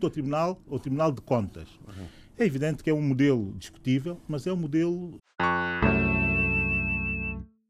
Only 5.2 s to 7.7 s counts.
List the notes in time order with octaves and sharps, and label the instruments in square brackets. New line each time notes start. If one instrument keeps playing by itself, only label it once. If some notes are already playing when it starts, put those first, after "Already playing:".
[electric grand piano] F2 C#6 [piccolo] F#6
[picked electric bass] C2 F#2 [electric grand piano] A3 [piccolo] E7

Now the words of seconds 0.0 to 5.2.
ao Tribunal, ao Tribunal de Contas. Uhum. É evidente que é um modelo discutível, mas é um modelo